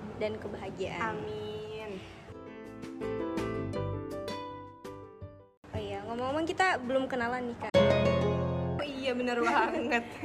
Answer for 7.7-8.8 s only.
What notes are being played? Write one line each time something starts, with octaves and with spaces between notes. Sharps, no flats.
F2 C3 F3 G#3 C#5
D#5
C#5
G#4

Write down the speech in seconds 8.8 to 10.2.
Oh iya bener banget.